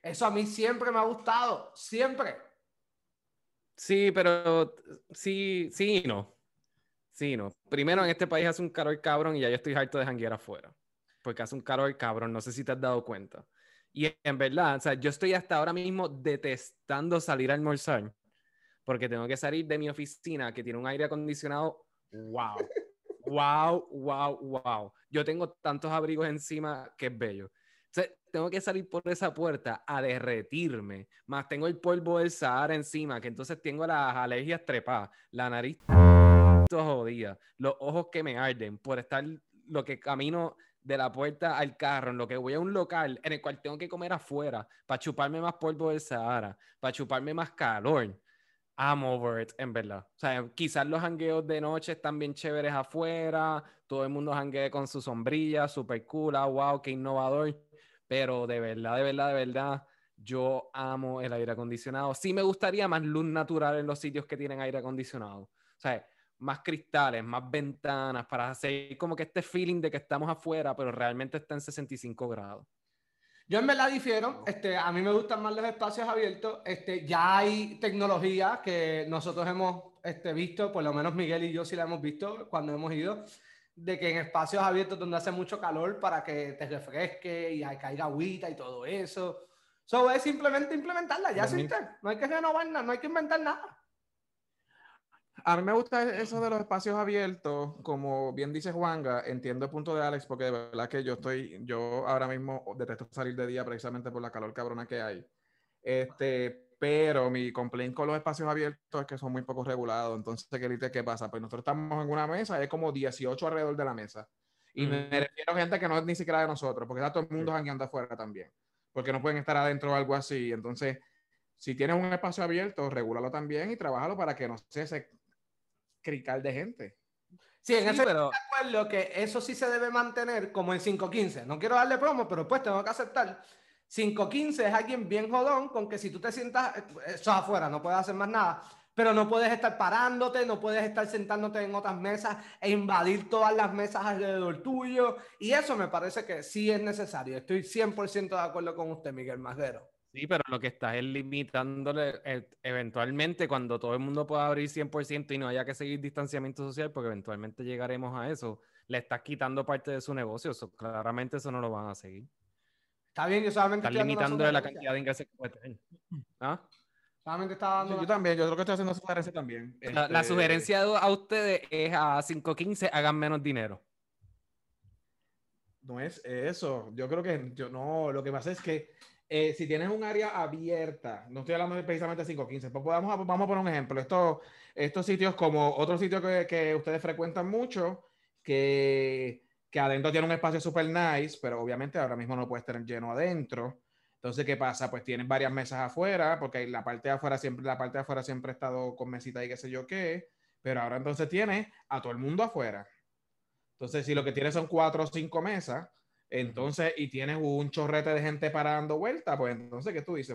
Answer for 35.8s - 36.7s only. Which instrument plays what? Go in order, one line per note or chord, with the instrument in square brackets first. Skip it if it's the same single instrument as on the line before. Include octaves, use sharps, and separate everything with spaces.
[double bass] F2